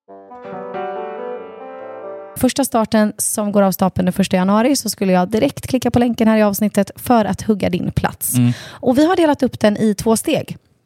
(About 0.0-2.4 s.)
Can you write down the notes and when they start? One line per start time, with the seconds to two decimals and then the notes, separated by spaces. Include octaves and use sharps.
0.09 G2
0.30 B3
0.45 G3
0.52 F#3 B3
0.74 G3 F#4
0.94 A3 F#4
1.17 B3
1.37 F#2
1.60 C4
1.80 A2
2.02 G3